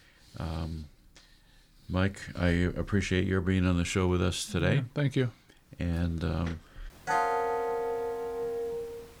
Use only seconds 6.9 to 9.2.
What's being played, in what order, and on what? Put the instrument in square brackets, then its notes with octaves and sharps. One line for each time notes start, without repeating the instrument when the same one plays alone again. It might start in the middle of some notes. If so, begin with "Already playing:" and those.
[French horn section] C4 A#4 [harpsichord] C#4 F4 [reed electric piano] F#5 A5 D#6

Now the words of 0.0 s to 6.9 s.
Um, Mike, I appreciate your being on the show with us today. Yeah, thank you. And um,